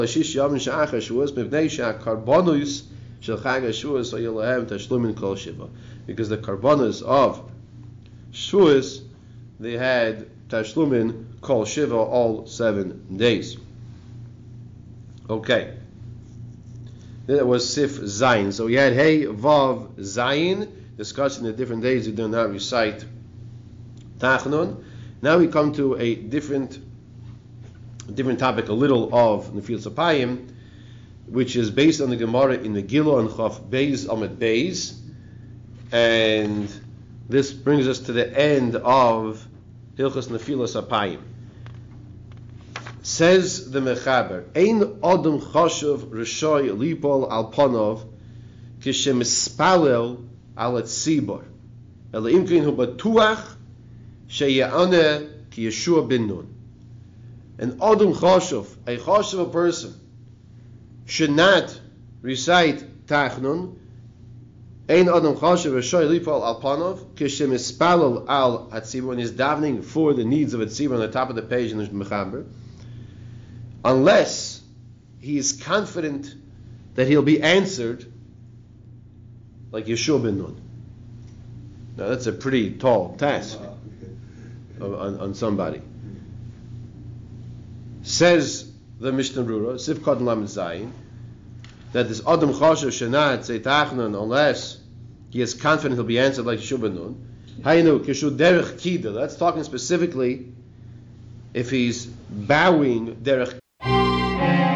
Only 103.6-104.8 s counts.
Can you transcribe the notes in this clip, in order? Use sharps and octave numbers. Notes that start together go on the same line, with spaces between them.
B1 G4 C6
D3 F3 C4 C#4